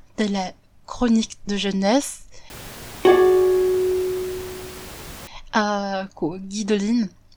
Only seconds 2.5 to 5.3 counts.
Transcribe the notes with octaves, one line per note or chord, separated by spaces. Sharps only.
F#4 G#4 D5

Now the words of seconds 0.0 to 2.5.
tên là Chronique de jeunesse